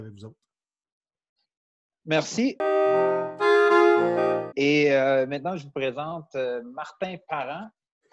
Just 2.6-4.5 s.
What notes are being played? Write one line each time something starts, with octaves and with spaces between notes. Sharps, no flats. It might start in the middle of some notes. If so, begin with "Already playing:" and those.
Already playing: D#4 G4
C3 F3
F4 G#4
F4 G#4
A#2 F3
D#4 G4